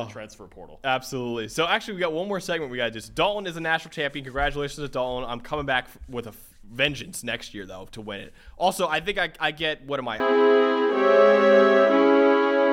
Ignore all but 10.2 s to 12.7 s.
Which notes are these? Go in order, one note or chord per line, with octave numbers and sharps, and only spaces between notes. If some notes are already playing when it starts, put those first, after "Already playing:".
Already playing: C4 E4 G#4
G#3 C4 G4 C#5 E5
C#4 E4 G#4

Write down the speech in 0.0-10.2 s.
the transfer portal. Absolutely. So actually, we got one more segment we got to do. So Dalton is a national champion. Congratulations to Dalton. I'm coming back with a f- vengeance next year though to win it. Also, I think I, I get what am I?